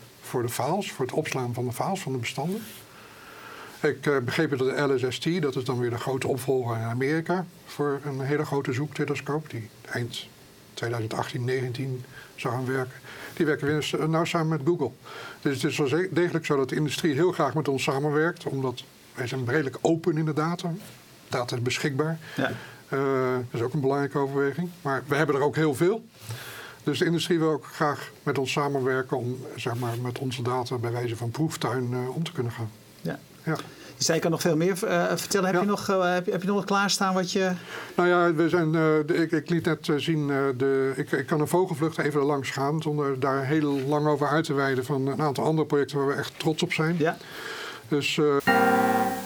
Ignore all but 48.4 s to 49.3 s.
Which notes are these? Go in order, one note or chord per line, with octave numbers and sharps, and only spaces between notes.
A2 G3 A#3 C4 G5 F6 A#6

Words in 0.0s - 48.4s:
voor de files, voor het opslaan van de files van de bestanden. Ik uh, begreep dat de LSST, dat is dan weer de grote opvolger in Amerika voor een hele grote zoektelescoop die eind 2018, 19 zou gaan werken. Die werken weer nou samen met Google. Dus het is wel degelijk zo dat de industrie heel graag met ons samenwerkt, omdat wij zijn redelijk open in de data. Data is beschikbaar. Ja. Uh, dat is ook een belangrijke overweging. Maar we hebben er ook heel veel. Dus de industrie wil ook graag met ons samenwerken om zeg maar, met onze data bij wijze van proeftuin uh, om te kunnen gaan. Ja. Ja. Je zei, ik kan nog veel meer uh, vertellen. Heb, je nog, uh, heb, je, heb je nog wat klaarstaan wat je... Nou ja, we zijn, uh, de, ik, ik, liet net zien, de, ik, ik kan een vogelvlucht even langs gaan... zonder daar heel lang over uit te wijden van een aantal andere projecten waar we echt trots op zijn. Ja. Dus